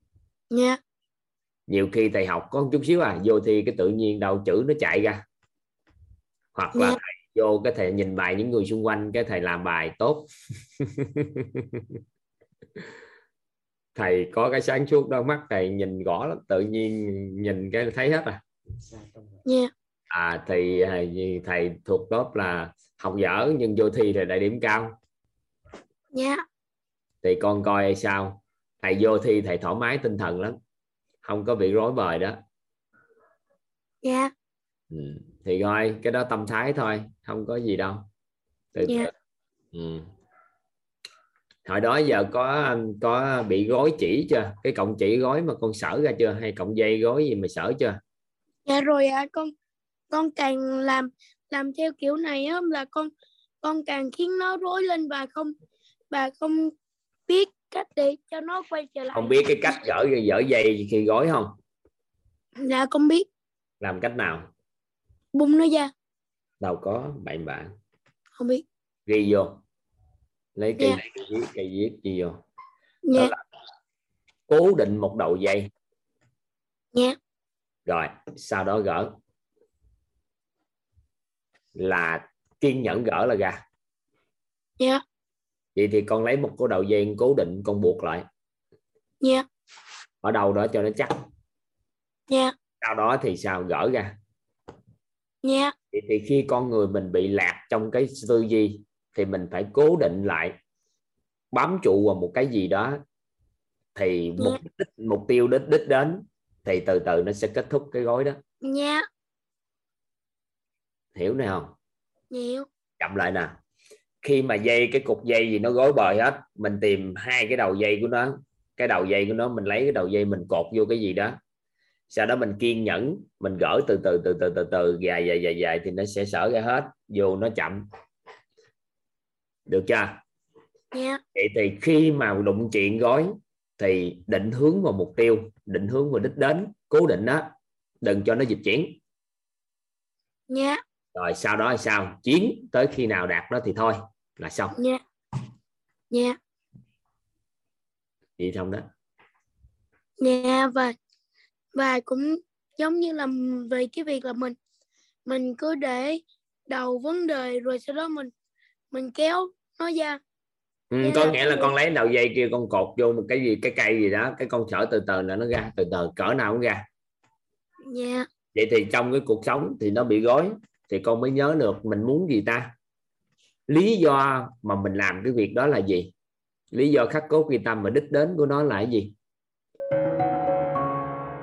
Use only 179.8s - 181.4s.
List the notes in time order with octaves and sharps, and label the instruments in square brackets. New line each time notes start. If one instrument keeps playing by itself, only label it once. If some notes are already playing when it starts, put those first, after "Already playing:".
Already playing: [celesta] C#5
[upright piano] D#2 D#3 [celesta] C#5
[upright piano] E2 E3
[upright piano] D#2 D#3 [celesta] F#5
[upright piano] D2 D3
[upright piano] D2 D3 [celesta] C#5
[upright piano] D2 D3
[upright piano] C#2 C#3 [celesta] C#6